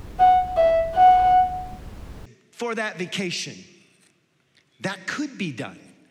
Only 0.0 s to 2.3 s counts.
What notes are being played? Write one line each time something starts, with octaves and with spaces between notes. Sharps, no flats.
F#5
E5
F#5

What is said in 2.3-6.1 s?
for that vacation, that could be done